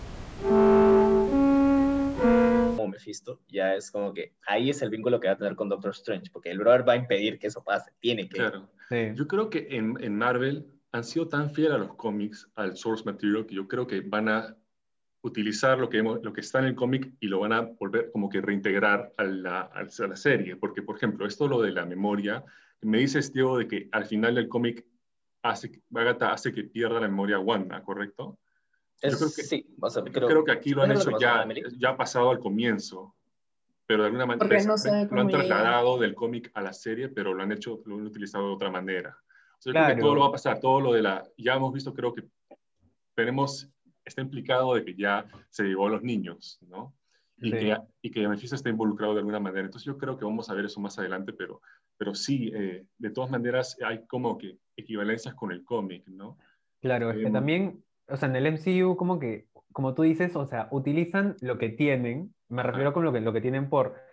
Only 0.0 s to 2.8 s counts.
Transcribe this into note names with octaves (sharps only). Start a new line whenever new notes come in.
A3 G4
C#4
A#3 B4